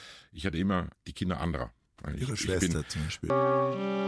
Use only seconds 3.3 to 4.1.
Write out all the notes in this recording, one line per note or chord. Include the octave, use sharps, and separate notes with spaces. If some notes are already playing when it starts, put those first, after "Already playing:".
Already playing: C3 C#4 G4 C#5
G3 C#4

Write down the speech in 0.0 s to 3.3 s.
Ich hatte immer die Kinder anderer. Ihre ich, Schwester ich bin, zum Beispiel.